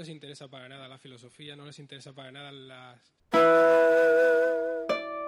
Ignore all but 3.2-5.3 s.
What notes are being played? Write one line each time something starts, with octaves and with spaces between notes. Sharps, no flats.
E4 B4
D5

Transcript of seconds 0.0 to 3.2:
les interesa para nada la filosofía, no les interesa para nada la,